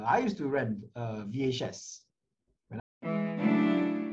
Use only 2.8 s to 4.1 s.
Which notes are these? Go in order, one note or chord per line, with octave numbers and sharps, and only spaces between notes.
E3 G#3
C#3 F#3 A3 D4 E4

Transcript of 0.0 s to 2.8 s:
I used to rent uh, VHS when